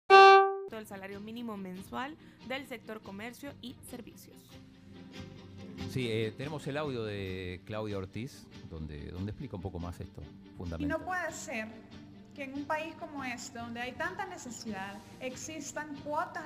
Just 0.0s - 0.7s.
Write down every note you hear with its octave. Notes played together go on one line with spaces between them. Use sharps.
G4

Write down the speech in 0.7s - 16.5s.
del salario mínimo mensual del sector comercio y servicios. Sí, eh, tenemos el audio de Claudia Ortiz, donde, donde explica un poco más esto, Y no puede ser que en un país como este, donde hay tanta necesidad, existan cuotas